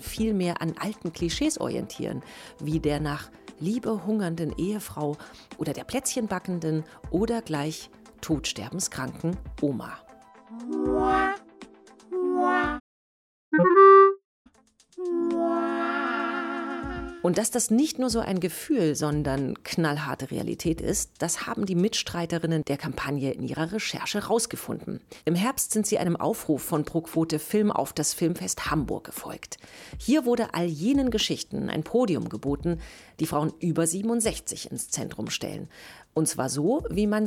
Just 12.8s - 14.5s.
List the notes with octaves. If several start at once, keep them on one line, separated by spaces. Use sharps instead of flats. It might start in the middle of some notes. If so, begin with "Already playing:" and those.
D#4
F3
F#4
F4
G4